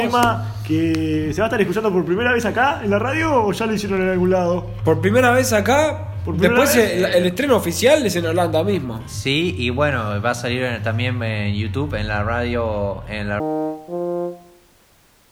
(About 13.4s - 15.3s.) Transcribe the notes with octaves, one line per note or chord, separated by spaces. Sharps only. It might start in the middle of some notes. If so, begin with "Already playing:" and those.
Already playing: D#3
F3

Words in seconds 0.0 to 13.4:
tema que se va a estar escuchando por primera vez acá en la radio o ya lo hicieron en algún lado. Por primera vez acá. Por primera después vez. El, el estreno oficial es en Holanda mismo. Sí, y bueno, va a salir en- también en YouTube, en la radio, en la